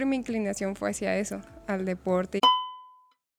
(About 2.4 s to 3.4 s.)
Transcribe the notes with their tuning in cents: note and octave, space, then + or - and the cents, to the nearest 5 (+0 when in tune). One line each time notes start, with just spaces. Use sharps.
B5 +35